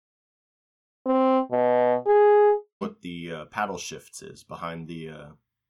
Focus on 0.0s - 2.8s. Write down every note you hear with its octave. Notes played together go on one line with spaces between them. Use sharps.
C4
B2
G#4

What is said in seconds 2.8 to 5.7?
what the uh, paddle shifts is behind the uh,